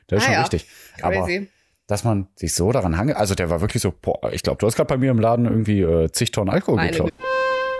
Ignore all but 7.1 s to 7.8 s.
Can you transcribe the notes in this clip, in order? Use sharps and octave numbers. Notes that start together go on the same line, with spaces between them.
C5